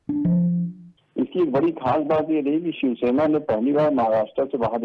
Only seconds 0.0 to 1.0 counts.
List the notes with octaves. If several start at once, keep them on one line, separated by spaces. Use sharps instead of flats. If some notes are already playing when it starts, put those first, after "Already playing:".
D4
F3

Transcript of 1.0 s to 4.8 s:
इसकी एक बड़ी खास बात ये रही कि शिवसेना ने पहली बार महाराष्ट्र से बाहर